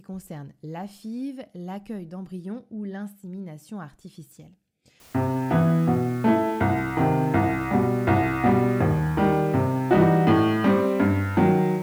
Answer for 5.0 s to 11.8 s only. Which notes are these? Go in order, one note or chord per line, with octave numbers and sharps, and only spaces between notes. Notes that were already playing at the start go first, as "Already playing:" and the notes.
C3
E3 B3 E4
B2
A3 E4
C2
C3 D#3
C2
B2 G3
C2
B2 G3
D#2
D#3 G3
C3
E3 G3 D#4 F#4
A2
G3 C4
G2
D#3 F#3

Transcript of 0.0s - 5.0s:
concerne la FIV, l'accueil d'embryons ou l'insémination artificielle.